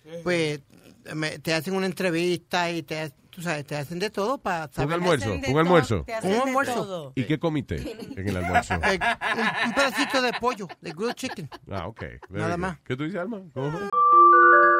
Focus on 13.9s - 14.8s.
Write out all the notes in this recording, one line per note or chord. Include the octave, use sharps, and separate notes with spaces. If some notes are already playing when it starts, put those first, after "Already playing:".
B4 D6
F4 D6
B4 F#6
F6
D5 G#6
G#6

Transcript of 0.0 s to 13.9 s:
pues me- te hacen una entrevista y te, tú sabes, te hacen de todo para ¿Un saber. almuerzo? ¿Un almuerzo? Un almuerzo. ¿Y qué comité en el almuerzo? Eh, un, un pedacito de pollo, de grilled chicken. Ah, ok. very Nada good. más. ¿Qué tú dices, Alma?